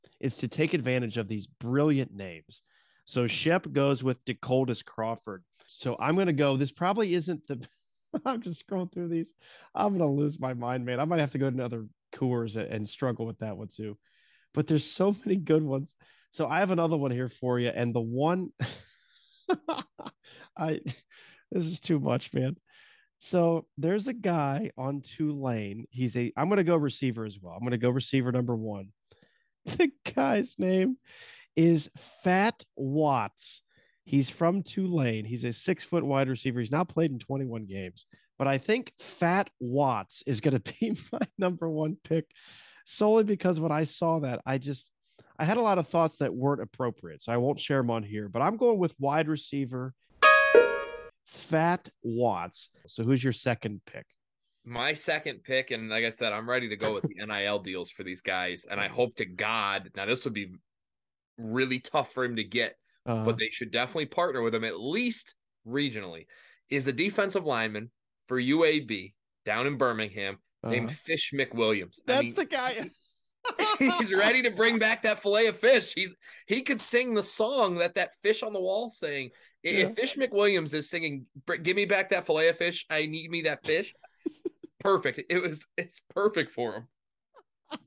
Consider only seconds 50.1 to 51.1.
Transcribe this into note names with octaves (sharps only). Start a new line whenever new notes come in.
C#5 D#5
A#4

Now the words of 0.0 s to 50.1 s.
It's to take advantage of these brilliant names. So Schepp goes with DeColdest Crawford. So I'm going to go. This probably isn't the I'm just scrolling through these. I'm gonna lose my mind, man. I might have to go to another Coors and struggle with that one too. But there's so many good ones. So I have another one here for you, and the one I this is too much, man. So there's a guy on Tulane. He's a I'm gonna go receiver as well. I'm gonna go receiver number one. The guy's name is Fat Watts. He's from Tulane. He's a six foot wide receiver. He's now played in 21 games. But I think Fat Watts is going to be my number one pick solely because when I saw that, I just, I had a lot of thoughts that weren't appropriate. So I won't share them on here, but I'm going with wide receiver